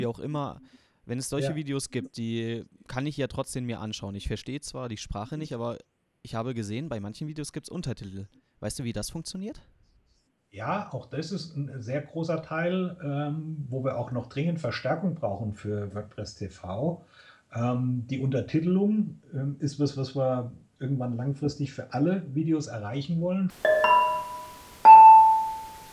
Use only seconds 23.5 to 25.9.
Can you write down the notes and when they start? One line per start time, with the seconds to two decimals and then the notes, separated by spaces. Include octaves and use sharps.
23.65 D#5
23.84 B5
24.85 A5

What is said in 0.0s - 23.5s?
wie auch immer, wenn es solche ja. Videos gibt, die kann ich ja trotzdem mir anschauen. Ich verstehe zwar die Sprache nicht, aber ich habe gesehen, bei manchen Videos gibt es Untertitel. Weißt du, wie das funktioniert? Ja, auch das ist ein sehr großer Teil, ähm, wo wir auch noch dringend Verstärkung brauchen für WordPress TV. Ähm, die Untertitelung ähm, ist was, was wir irgendwann langfristig für alle Videos erreichen wollen.